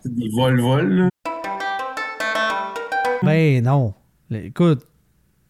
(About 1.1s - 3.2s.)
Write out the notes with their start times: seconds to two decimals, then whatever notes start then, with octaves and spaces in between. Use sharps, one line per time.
1.25 E4
1.44 G3
1.60 G4
1.79 C4
1.97 A4
2.20 A3
2.35 A3
2.50 G3
2.76 A#4
2.92 G5
3.05 B3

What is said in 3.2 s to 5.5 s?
Ben non. Écoute,